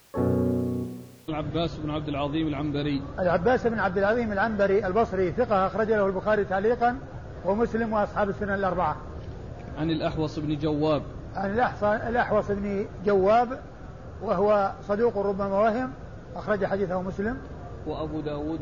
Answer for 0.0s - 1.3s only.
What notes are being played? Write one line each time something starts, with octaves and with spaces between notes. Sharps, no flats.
F#2 B2 C#4 A4 C#5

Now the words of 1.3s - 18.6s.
العباس بن عبد العظيم العنبري. العباس بن عبد العظيم العنبري البصري ثقة أخرج له البخاري تعليقا ومسلم وأصحاب السنن الأربعة. عن الأحوص بن جواب. عن الأحوص بن جواب وهو صدوق ربما وهم أخرج حديثه مسلم. وأبو داود